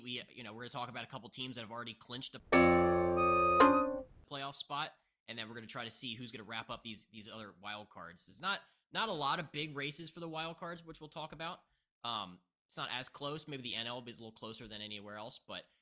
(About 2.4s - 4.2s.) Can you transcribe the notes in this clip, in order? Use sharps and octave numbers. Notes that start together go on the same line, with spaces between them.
F2 C4 C#5 D5
D#6
C#4 D4 C5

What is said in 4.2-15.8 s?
playoff spot, and then we're gonna try to see who's gonna wrap up these these other wild cards. It's not not a lot of big races for the wild cards, which we'll talk about. Um, it's not as close. Maybe the NL is a little closer than anywhere else, but